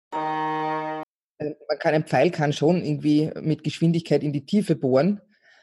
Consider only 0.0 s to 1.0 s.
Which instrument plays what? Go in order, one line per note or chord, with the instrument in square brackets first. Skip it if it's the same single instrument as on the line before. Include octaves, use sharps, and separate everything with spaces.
[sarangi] D#3 [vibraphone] A#5